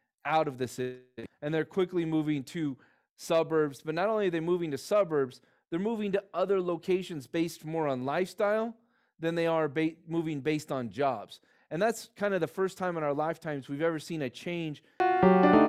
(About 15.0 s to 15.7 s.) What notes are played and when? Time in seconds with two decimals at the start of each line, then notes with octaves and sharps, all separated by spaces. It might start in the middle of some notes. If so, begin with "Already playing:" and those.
Already playing: F4 F#4
15.23 F#3 G4
15.43 D4
15.53 A3 D#4